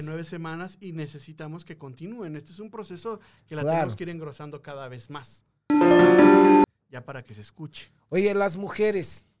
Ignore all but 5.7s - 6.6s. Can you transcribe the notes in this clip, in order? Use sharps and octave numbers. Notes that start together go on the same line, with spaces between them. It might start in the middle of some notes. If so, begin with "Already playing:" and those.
Already playing: D4
F3
D5
F#3
G3 D4
D4